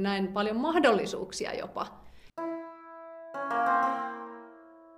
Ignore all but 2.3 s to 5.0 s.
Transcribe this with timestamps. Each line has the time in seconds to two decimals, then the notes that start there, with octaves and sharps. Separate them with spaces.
2.38 E4
3.34 C#4
3.50 A#3
3.66 C4
3.83 C4